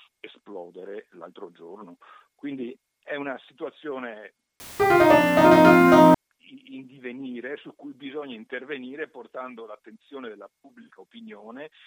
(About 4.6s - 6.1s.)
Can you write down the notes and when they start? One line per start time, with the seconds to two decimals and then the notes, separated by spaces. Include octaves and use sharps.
4.80 G4
4.90 F4
5.00 D#4
5.10 A#2 F3 C4 D4
5.37 D#4
5.44 F4
5.51 D#4
5.65 F4
5.92 D#4